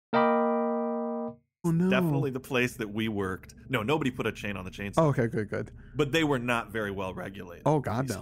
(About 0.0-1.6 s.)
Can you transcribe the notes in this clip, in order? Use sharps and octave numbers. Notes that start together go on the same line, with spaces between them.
A#3 A#4 D#5 G5 B5 D6